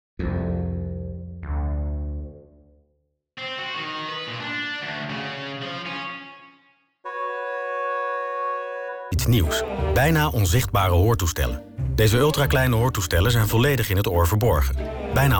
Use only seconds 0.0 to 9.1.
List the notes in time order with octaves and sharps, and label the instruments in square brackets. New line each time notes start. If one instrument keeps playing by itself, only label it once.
[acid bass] C2 [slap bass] F2
[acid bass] D2
[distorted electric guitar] C4
F#4
D#3
B4
A#2
D4
D2
C#3
F3
C#4
[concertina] F#4 B4 C#5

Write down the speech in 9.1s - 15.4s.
iets nieuws. Bijna onzichtbare hoortoestellen. Deze ultrakleine hoortoestellen zijn volledig in het oor verborgen. Bijna